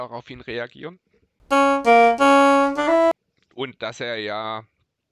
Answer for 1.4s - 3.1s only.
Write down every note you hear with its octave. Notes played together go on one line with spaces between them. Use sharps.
C#4
A#3
C#4
D4
E4